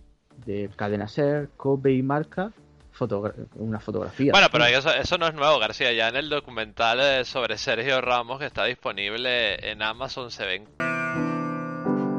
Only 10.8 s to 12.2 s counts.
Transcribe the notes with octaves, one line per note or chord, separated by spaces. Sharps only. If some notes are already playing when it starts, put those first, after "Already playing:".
Already playing: C3 E3 B3 E4
E3 B3 D4
D3 G3 B3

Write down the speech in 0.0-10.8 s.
de Cadena Ser, Cope y Marca, fotogra- una fotografía. Bueno, pero eso, eso no es nuevo, García. Ya en el documental eh, sobre Sergio Ramos que está disponible en Amazon se ven